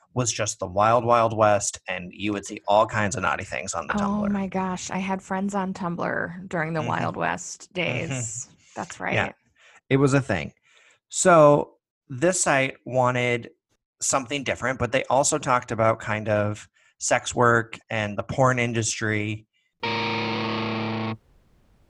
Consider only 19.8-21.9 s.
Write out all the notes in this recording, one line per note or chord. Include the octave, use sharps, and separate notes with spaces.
A2 A#4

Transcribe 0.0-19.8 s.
was just the wild, wild west, and you would see all kinds of naughty things on the Oh Tumblr. Oh my gosh. I had friends on Tumblr during the Mhm. Wild West days. That's right. Yeah, It was a thing. So this site wanted something different, but they also talked about kind of sex work and the porn industry,